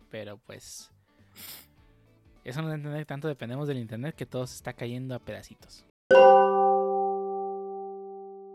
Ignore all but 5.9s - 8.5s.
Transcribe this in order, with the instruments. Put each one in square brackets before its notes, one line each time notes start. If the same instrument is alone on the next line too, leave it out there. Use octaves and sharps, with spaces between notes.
[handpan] G4 [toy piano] C5 B5